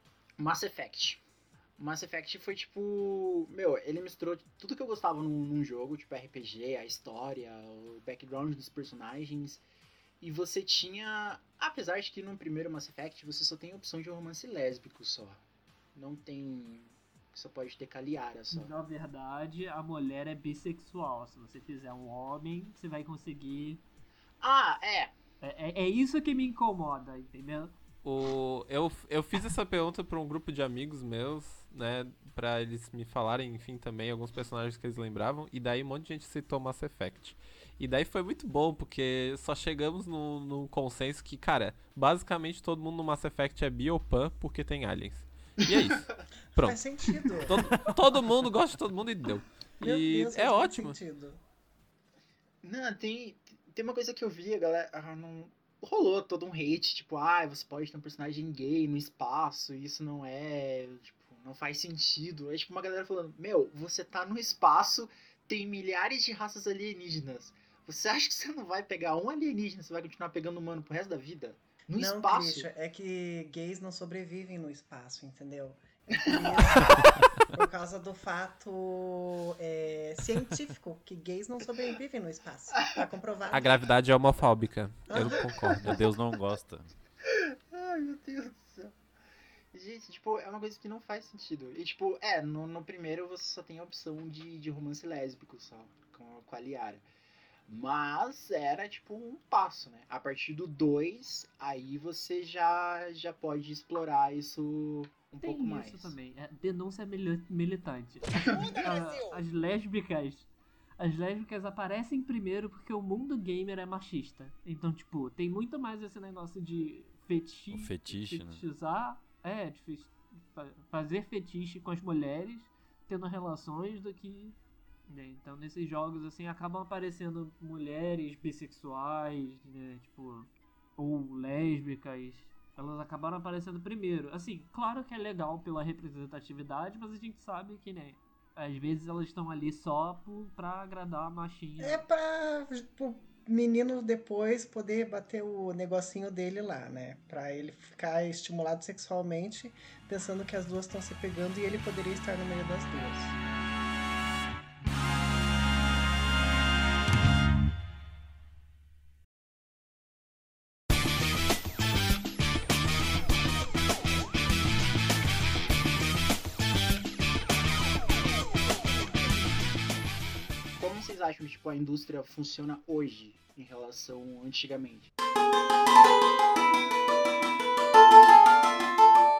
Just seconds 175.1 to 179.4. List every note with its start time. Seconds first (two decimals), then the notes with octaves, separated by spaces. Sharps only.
175.19 C5
175.36 G#4
175.53 C5
175.70 G#4
175.86 C5 B5
175.95 A5
176.04 G#4 B4 B5
176.22 C5
176.39 G#4
176.56 E4
176.74 E4
176.91 B4
177.08 D5
177.25 E4
177.42 E4
177.60 B4
177.77 D5
177.94 F4 A4 A5
178.11 F4 A4 A5
178.23 A5
178.28 G#4 A4 G#5
178.46 D5 F5
178.63 F4 E5
178.80 F4
178.98 A4
179.15 D5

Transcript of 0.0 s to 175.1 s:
Mass Effect. Mass Effect foi tipo. Meu, ele misturou tudo que eu gostava num, num jogo, tipo RPG, a história, o background dos personagens. E você tinha. Apesar de que no primeiro Mass Effect você só tem a opção de um romance lésbico só. Não tem. Você pode ter Caliara só. Na verdade, a mulher é bissexual. Se você fizer um homem, você vai conseguir. Ah, é. É, é- é isso que me incomoda, entendeu? O, eu, eu fiz essa pergunta pra um grupo de amigos meus, né? Pra eles me falarem, enfim, também alguns personagens que eles lembravam. E daí um monte de gente citou Mass Effect. E daí foi muito bom, porque só chegamos no, no consenso que, cara, basicamente todo mundo no Mass Effect é biopan porque tem aliens. E é isso. Pronto. Faz sentido. Todo, todo mundo gosta de todo mundo e deu. Meu e Deus, é ótimo. sentido. Não, tem, tem uma coisa que eu vi, a galera. ah, não, rolou todo um hate, tipo, ah, você pode ter um personagem gay no espaço, e isso não é. Tipo, não faz sentido. Aí, tipo, uma galera falando, meu, você tá no espaço, tem milhares de raças alienígenas. Você acha que você não vai pegar um alienígena, você vai continuar pegando humano pro resto da vida? No não, espaço? Christian, é que gays não sobrevivem no espaço, entendeu? É por causa do fato é, científico que gays não sobrevivem no espaço. Tá comprovado. A gravidade é homofóbica. Eu concordo. Deus não gosta. Ai, meu Deus do céu. Gente, tipo, é uma coisa que não faz sentido. E, tipo, é, no, no primeiro você só tem a opção de, de romance lésbico só, com, com a Liara. Mas era, tipo, um passo, né? A partir do 2, aí você já, já pode explorar isso um Tem pouco isso mais. também. É denúncia mili- militante. As lésbicas. As lésbicas aparecem primeiro porque o mundo gamer é machista. Então, tipo, tem muito mais esse negócio de fetiche. O fetiche, né? fetichizar. É, de fe- fa- fazer fetiche com as mulheres tendo relações do que. né? Então, nesses jogos, assim, acabam aparecendo mulheres bissexuais, né? Tipo, ou lésbicas. Elas acabaram aparecendo primeiro. Assim, claro que é legal pela representatividade, mas a gente sabe que, né? Às vezes elas estão ali só por, pra agradar a machinha. É pra o menino depois poder bater o negocinho dele lá, né? Pra ele ficar estimulado sexualmente, pensando que as duas estão se pegando e ele poderia estar no meio das duas. Que tipo, a indústria funciona hoje em relação antigamente?